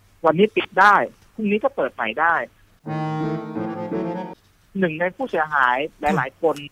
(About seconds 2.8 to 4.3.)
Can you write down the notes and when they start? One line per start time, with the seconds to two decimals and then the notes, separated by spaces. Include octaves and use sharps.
2.86 A2 D#3
3.21 E3 A3
3.55 A2 F3
3.65 E3
3.74 F3
3.91 E3 F#3 A3
4.02 F3
4.13 F#3